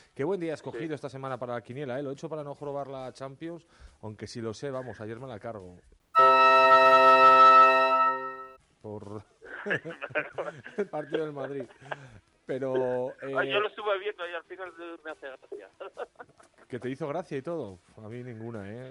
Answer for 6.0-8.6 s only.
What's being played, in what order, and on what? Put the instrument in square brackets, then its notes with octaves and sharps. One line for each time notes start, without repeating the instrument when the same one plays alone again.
[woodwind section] C3 E5 A#5 E6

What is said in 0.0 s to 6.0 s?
Qué buen día escogido Sí. esta semana para la quiniela, ¿eh? Lo he hecho para no jorobar la Champions, aunque si lo sé, vamos, ayer me la cargo